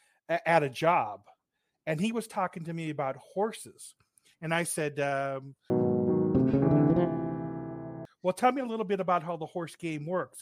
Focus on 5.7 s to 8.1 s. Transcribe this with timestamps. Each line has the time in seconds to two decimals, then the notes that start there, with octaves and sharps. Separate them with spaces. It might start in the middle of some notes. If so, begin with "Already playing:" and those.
Already playing: G#2 B2 D#3 F#3
5.81 G#2
6.07 D#3 F#3
6.35 D2 C3
6.53 C#3
6.62 C3 E3
6.71 D3
6.90 E3
6.96 F3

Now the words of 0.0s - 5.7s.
at a job, and he was talking to me about horses. And I said, um,